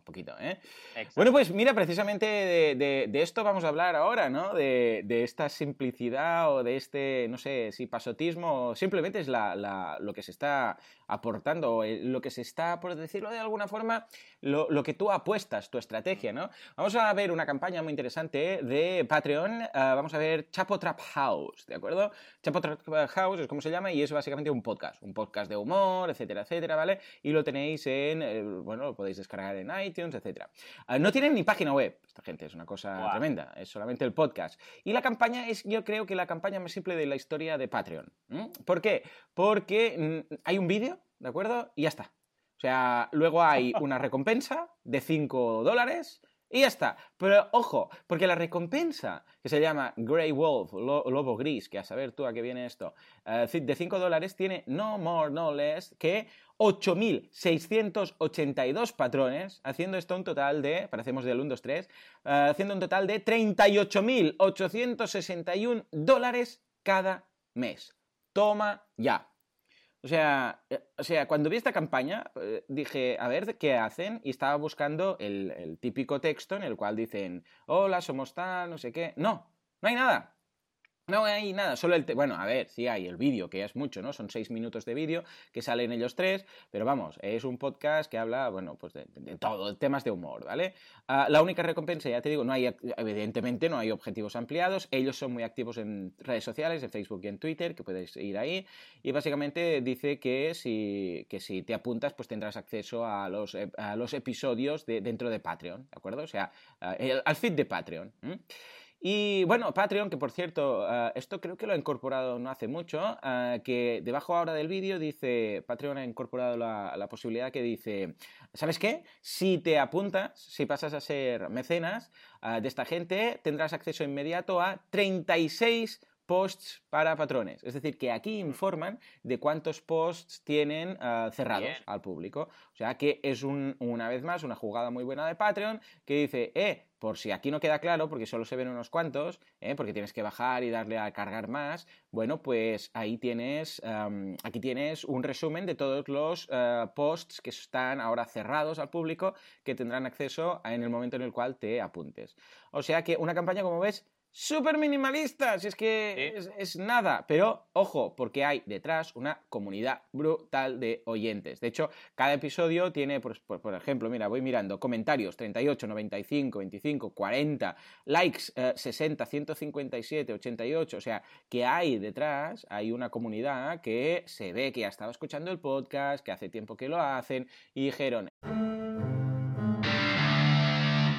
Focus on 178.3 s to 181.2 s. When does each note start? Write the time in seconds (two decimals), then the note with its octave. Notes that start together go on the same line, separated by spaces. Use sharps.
178.43 A3
178.94 G#2 C3
179.53 A2 G#3
179.84 G3 C4 D4
180.16 D2